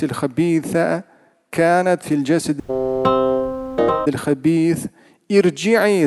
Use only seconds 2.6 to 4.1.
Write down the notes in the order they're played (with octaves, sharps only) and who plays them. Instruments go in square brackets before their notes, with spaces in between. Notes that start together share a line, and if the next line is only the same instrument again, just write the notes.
[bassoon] C3
[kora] C4
[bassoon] A#2 [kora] D#4
[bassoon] D#3 [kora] C4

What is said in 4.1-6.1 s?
الخبيث ارجعي